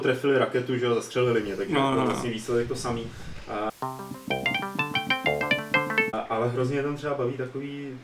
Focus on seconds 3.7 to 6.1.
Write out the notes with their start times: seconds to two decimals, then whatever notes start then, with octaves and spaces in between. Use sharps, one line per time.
3.82 C3
3.99 G3
4.14 C4
4.30 C2 G5
4.46 C3 F5
4.54 G5
4.62 G3
4.79 D3 A5
4.94 A3 G5
5.10 C4 G5
5.26 D2 F5
5.41 D3 C5
5.51 D5
5.59 A3
5.74 D3 C5
5.90 A3
5.98 A4